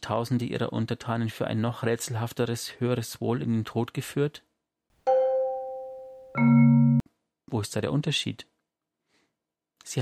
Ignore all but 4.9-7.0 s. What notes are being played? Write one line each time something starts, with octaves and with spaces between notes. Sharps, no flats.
C5 G5
C#3 A#3